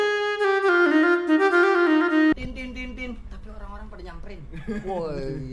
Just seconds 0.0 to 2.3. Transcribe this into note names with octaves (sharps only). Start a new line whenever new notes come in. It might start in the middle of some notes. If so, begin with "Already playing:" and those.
Already playing: G#4
G#4
G4
G4
F4
D4
D#4
F4
D#4
G4
F4
G4
F4
D#4
F4
D#4